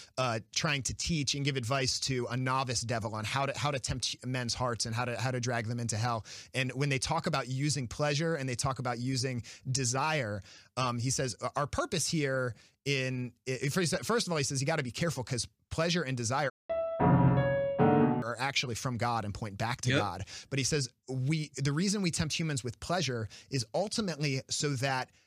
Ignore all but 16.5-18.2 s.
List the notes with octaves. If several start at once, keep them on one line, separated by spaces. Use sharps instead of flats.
E5
G1 C2 F2 C#3
C#5
G#2 D3 D#3 A#3
B2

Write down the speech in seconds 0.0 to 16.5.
uh, trying to teach and give advice to a novice devil on how to how to tempt men's hearts and how to how to drag them into hell. And when they talk about using pleasure and they talk about using desire, um, he says our purpose here in first first of all he says you got to be careful because pleasure and desire